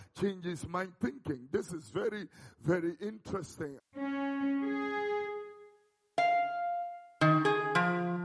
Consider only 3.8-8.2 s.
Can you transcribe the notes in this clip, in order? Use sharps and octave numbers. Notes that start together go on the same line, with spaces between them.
C#4
G#4
F5
D#3
G#4
F3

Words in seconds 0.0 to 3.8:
changes my thinking. This is very, very interesting.